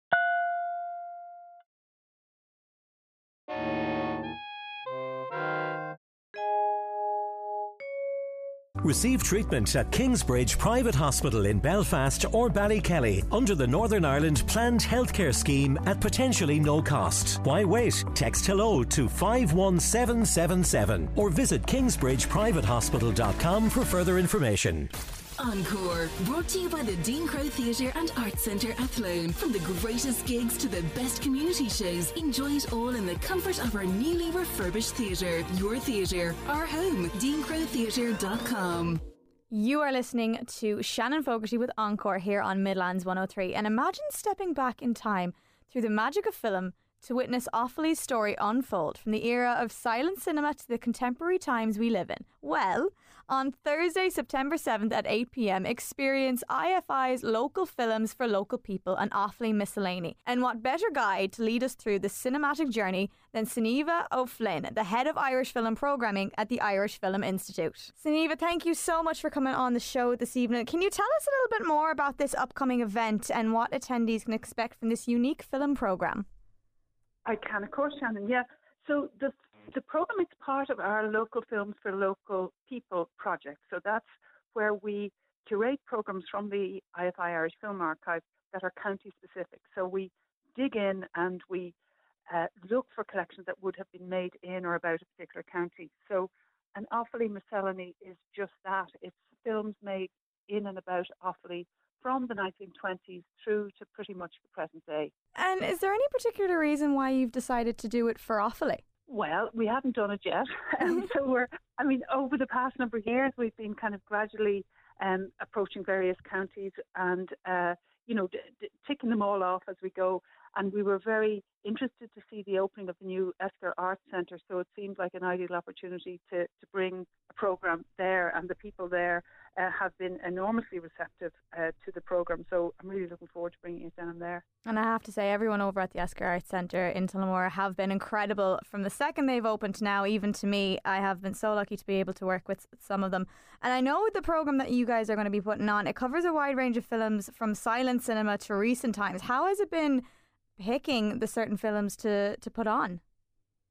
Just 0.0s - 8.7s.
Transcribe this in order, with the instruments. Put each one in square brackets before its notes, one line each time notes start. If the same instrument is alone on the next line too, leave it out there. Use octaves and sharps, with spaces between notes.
[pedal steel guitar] F5 F#6
[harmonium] D#2 A2 A5 [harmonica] C#4 D#4 F#4
[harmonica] G#5
[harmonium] C3 [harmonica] C5
[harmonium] D#3 C5 F5 [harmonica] F#3 B4 F6
[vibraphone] G#4 D#5 G#5
C#5